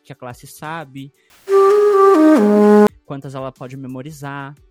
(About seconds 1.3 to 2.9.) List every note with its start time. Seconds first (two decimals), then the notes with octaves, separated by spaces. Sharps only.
1.49 G4
1.71 G#4
1.93 G4
2.15 D#4
2.37 G#3